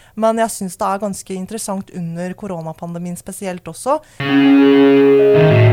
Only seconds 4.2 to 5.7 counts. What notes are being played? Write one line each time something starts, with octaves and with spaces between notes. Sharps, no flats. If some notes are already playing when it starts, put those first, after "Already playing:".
Already playing: C#3
C#4
C#4
G#4
C#4
G#4
G#4
D#5
D#3 E5
A2 F#4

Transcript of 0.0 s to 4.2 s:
Men jeg syns det er ganske interessant under koronapandemien spesielt også,